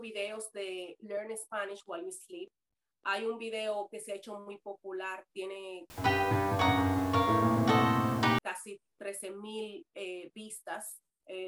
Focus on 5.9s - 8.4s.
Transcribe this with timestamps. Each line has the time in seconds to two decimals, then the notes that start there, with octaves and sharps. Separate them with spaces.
5.98 F#2
6.04 G2 G4 B4 D#5 G5
6.31 G2
6.51 G2
6.59 F#2 C#5 F#5 A#5 D#6
6.68 G2
6.77 F#2
6.95 F#2
7.13 G2 A#4 C#5 F5
7.27 A2
7.40 A#2
7.55 C3
7.67 B2 F#4 A4 C5 D#5
8.23 A#2 D#4 G4 B4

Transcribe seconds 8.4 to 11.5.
casi 13 mil eh, vistas. Eh,